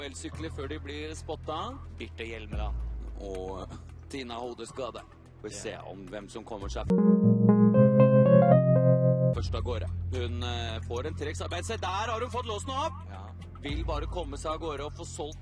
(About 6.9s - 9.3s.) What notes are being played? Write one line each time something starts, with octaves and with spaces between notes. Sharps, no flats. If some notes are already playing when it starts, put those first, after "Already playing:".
Already playing: F#3 A#4
G#3
A#2
G#3
C3 C5
C3 C5
F3 C#5
F5
C3 D#5
C3 C5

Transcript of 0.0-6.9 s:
elsykler før de blir spotta? Birte Hjelmeland. Og eh, Tina hodeskade. Får vi se om hvem som kommer seg